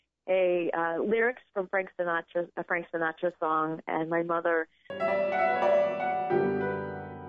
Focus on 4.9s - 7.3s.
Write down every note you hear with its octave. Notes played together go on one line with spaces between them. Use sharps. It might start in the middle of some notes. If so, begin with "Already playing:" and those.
Already playing: G2 E3 C#5
E5
D5
F#5
E5
B4
C#5
D5
E5
F#5
F#2 D3 G3 B3 G4
B4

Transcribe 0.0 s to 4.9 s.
a uh, lyrics from Frank Sinatra, a Frank Sinatra song, and my mother,